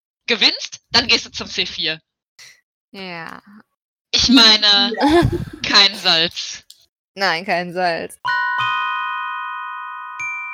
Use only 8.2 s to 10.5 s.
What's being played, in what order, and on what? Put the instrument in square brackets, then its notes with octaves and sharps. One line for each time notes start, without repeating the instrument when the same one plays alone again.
[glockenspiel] B5 C6 F#6 A#6
C6 D#6 D#7 G7
D7